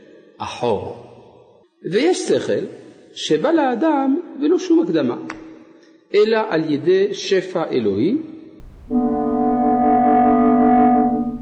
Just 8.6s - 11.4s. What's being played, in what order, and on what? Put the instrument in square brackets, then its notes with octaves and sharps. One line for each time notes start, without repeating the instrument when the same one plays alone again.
[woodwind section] D3 A#3 B3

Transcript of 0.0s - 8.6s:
אחור. ויש שכל שבא לאדם ולא שום הקדמה, אלא על ידי שפע אלוהי,